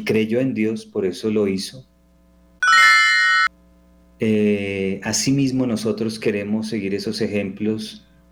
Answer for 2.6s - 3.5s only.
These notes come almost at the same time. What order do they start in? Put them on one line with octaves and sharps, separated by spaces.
F#6 E6 A#6 C7 A6